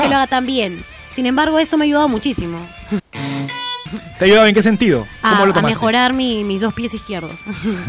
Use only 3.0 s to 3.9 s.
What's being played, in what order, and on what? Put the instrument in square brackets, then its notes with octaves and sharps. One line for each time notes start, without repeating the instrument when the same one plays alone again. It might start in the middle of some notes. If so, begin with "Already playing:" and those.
[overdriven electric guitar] A2 C#3
B4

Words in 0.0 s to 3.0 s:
que Ajá. lo haga tan bien. Sin embargo, esto me ha ayudado muchísimo